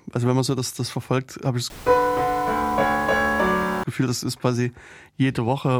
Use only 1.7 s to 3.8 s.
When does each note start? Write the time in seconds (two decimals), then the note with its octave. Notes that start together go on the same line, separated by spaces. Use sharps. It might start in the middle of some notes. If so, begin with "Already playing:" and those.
1.86 D3 B4
2.17 D3
2.47 D2
2.78 D2 C#5
3.08 D2 C#5
3.39 F#3 D5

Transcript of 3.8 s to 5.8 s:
Gefühl, das ist quasi jede Woche